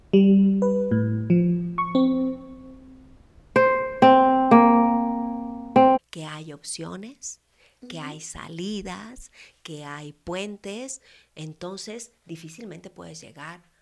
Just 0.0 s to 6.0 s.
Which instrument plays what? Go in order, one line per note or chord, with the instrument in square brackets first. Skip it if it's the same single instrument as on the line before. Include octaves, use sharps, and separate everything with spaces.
[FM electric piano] G3
B4
A2
F3
C#6
C4
[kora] C5
C4
A#3
C4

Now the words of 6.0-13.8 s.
que hay opciones, que hay salidas, que hay puentes, entonces difícilmente puedes llegar